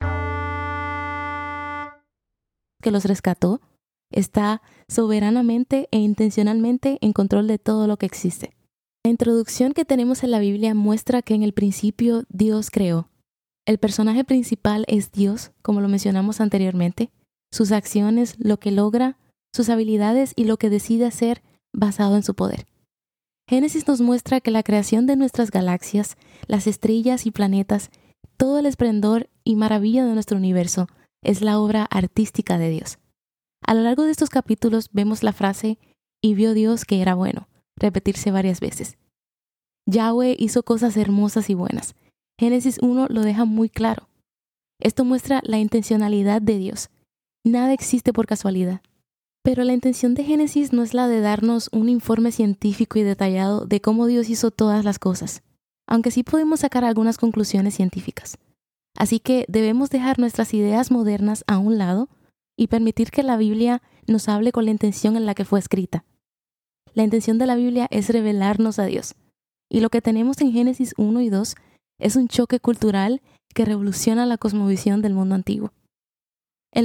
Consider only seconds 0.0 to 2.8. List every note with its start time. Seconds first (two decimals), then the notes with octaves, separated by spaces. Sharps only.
0.01 F2 D4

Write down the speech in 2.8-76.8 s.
que los rescató está soberanamente e intencionalmente en control de todo lo que existe. La introducción que tenemos en la Biblia muestra que en el principio Dios creó, el personaje principal es Dios, como lo mencionamos anteriormente, sus acciones, lo que logra, sus habilidades y lo que decide hacer basado en su poder. Génesis nos muestra que la creación de nuestras galaxias, las estrellas y planetas, todo el esplendor y maravilla de nuestro universo es la obra artística de Dios. A lo largo de estos capítulos vemos la frase y vio Dios que era bueno, repetirse varias veces. Yahweh hizo cosas hermosas y buenas, Génesis 1 lo deja muy claro. Esto muestra la intencionalidad de Dios. Nada existe por casualidad. Pero la intención de Génesis no es la de darnos un informe científico y detallado de cómo Dios hizo todas las cosas, aunque sí podemos sacar algunas conclusiones científicas. Así que debemos dejar nuestras ideas modernas a un lado y permitir que la Biblia nos hable con la intención en la que fue escrita. La intención de la Biblia es revelarnos a Dios. Y lo que tenemos en Génesis 1 y 2 es un choque cultural que revoluciona la cosmovisión del mundo antiguo. En